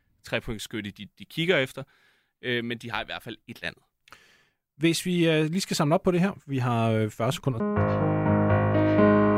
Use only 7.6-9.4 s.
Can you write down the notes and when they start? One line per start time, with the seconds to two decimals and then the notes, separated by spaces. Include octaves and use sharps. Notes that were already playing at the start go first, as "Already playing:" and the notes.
Already playing: G#3
7.76 G#1
8.00 D#3
8.26 G#2
8.49 G#1
8.74 D#4
8.98 G#3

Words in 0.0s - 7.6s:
trepointsskytte, de, de kigger efter. Øh, men de har i hvert fald et eller andet. Hvis vi øh, lige skal samle op på det her, vi har øh, 40 sekunder